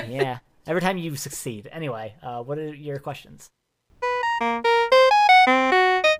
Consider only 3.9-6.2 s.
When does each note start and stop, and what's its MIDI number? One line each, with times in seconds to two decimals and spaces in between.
4.03 4.23 71
4.23 4.39 82
4.40 4.58 58
4.64 4.84 70
4.92 5.10 72
5.11 5.25 80
5.29 5.46 78
5.47 5.71 60
5.72 5.99 66
6.04 6.13 75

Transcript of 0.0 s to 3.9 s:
yeah, every time you succeed. Anyway, uh, what are your questions?